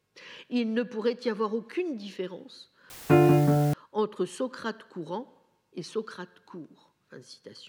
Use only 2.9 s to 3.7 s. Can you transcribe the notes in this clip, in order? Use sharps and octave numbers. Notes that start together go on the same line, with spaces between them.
D3 F4
D3
D3